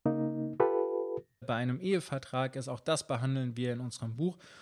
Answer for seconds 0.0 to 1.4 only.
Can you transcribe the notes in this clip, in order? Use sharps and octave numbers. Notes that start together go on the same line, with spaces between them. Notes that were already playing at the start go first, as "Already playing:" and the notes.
C#3 A#3 D#4
F4 G4 A4 B4